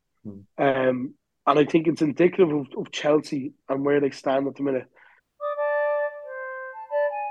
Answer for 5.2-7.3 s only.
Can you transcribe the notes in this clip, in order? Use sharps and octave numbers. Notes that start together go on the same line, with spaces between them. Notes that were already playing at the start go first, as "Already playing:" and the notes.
D5 D6 D#6
D5 A5 D6
C5
A5
D5 A5 B5
G#5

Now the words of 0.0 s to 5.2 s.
Hmm. Um, and I think it's indicative of, of Chelsea and where they stand at the minute